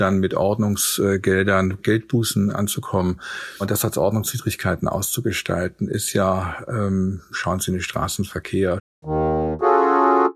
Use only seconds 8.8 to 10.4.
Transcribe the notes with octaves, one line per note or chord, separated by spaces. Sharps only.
D#2 D#3
C#4 F4 F#4 G#4 A4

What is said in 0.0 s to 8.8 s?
dann mit Ordnungsgeldern, Geldbußen anzukommen und das als Ordnungswidrigkeiten auszugestalten, ist ja, ähm, schauen Sie in den Straßenverkehr,